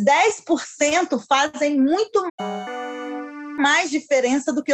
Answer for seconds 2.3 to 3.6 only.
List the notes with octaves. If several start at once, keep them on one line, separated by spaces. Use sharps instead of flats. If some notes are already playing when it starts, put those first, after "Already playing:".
G3 G#3 F#5
B3 D4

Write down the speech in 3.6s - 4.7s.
mais diferença do que